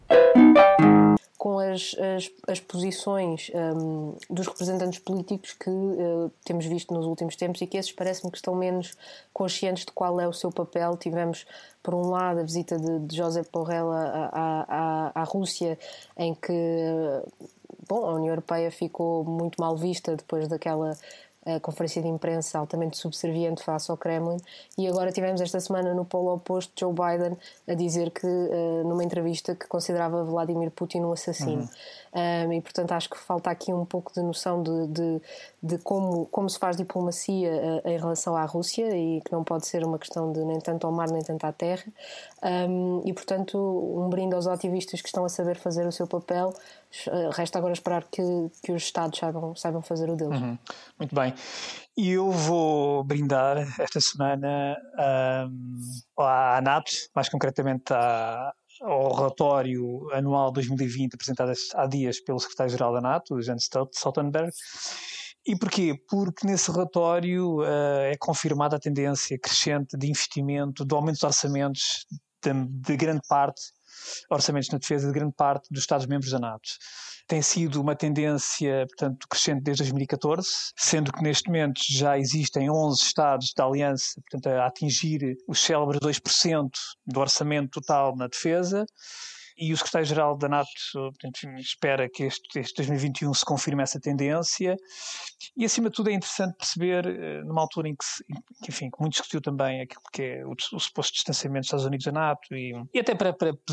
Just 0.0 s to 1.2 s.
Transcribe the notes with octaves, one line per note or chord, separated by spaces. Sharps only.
B4 C5 E5
B3 D#4
D5 D#5 G5
G#2 D#3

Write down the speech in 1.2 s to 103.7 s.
com as, as, as posições um, dos representantes políticos que uh, temos visto nos últimos tempos e que esses parece-me que estão menos conscientes de qual é o seu papel. Tivemos, por um lado, a visita de, de José Borrell à, à, à, Rússia, em que bom, a União Europeia ficou muito mal vista depois daquela a conferência de imprensa altamente subserviente face ao Kremlin, e agora tivemos esta semana no polo oposto Joe Biden a dizer que, uh, numa entrevista, que considerava Vladimir Putin um assassino. Uhum. Um, e portanto acho que falta aqui um pouco de noção de, de, de como, como se faz diplomacia uh, em relação à Rússia e que não pode ser uma questão de nem tanto ao mar nem tanto à terra. Um, e portanto, um brinde aos ativistas que estão a saber fazer o seu papel. Uh, resta agora esperar que, que os Estados saibam, saibam fazer o deles. Uhum. Muito bem. E eu vou brindar esta semana um, à NATO, mais concretamente à, ao relatório anual 2020 apresentado há dias pelo secretário-geral da NATO, Jens Stoltenberg. E porquê? Porque nesse relatório uh, é confirmada a tendência crescente de investimento, de aumento dos orçamentos de, de grande parte orçamentos na defesa de grande parte dos Estados-membros da NATO. Tem sido uma tendência, portanto, crescente desde 2014, sendo que neste momento já existem 11 Estados da Aliança, portanto, a atingir os célebres 2% do orçamento total na defesa e o secretário-geral da NATO espera que este, este 2021 se confirme essa tendência. E acima de tudo é interessante perceber eh, numa altura em que, enfim, muito discutiu também aquilo que é o, o suposto distanciamento dos Estados Unidos da NATO e, e até para, para